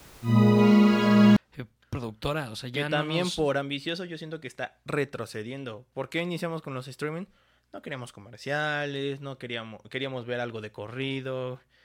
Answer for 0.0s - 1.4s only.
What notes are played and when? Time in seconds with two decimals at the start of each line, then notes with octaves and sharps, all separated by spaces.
0.21 A#2 G#3 B5 D#6
0.53 C#6 F6
0.84 F6 G#6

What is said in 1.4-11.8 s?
eh, productora, o sea, Que ya no también nos- por ambicioso yo siento que está retrocediendo. ¿Por qué iniciamos con los streaming? No queríamos comerciales, no queríamos, queríamos ver algo de corrido.